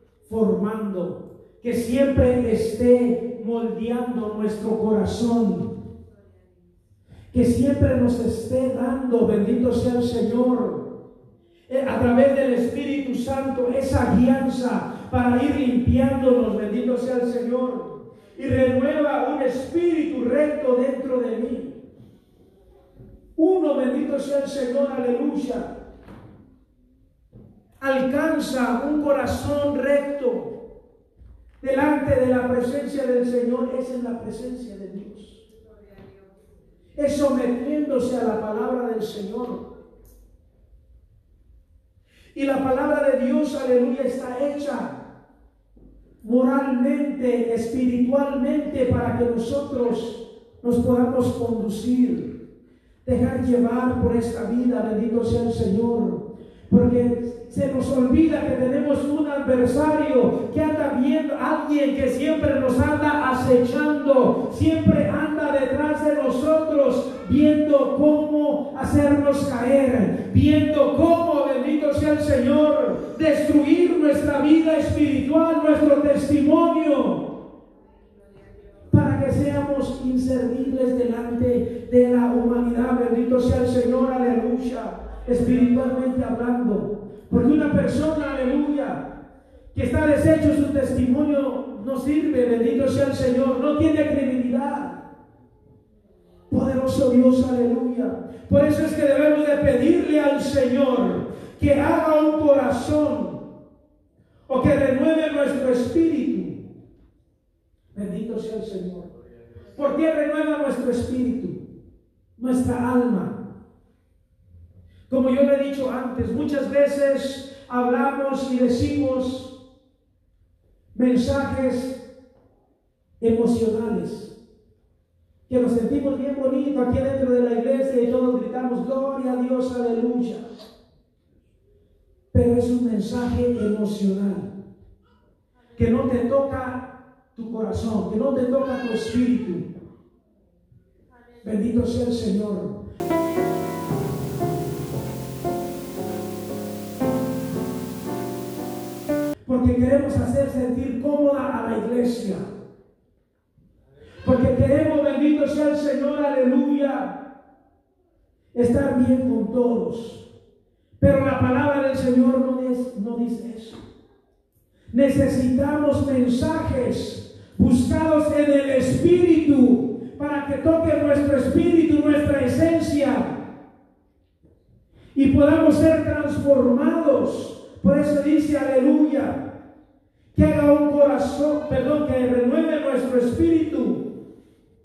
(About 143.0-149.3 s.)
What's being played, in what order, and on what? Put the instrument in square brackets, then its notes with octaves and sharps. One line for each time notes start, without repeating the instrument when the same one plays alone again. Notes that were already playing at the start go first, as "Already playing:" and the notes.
Already playing: [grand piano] G2 E3 G3 A#3 C#4 [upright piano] F4
[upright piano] E4
[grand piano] G2 E3 G3 A#3 C#4 [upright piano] F#4
[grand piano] F1 D#2 C#3 E3 G3
[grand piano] F1 D#2 C#3 E3 G3 [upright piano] F4
[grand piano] C2 C3 F3 A3 C#4
[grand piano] C2 C3 F3 A3 C#4 [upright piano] F4
[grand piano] G#2 F3 G#3 C#4 F#4
G#2 F3 G#3 C#4 F#4
[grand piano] E2 B2 F#3 A3 [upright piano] C4
[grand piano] E2 B2 F#3 A3
B2 G3 B3 D4 F4
B2 G3 B3 D4 F4
[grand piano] D3 G3 [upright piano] D4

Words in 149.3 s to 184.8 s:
Porque queremos hacer sentir cómoda a la iglesia. Porque queremos, bendito sea el Señor, aleluya, estar bien con todos. Pero la palabra del Señor no, no dice eso. Necesitamos mensajes buscados en el Espíritu para que toque nuestro espíritu, nuestra esencia y podamos ser transformados. Por eso dice, aleluya, que haga un corazón, perdón, que renueve nuestro espíritu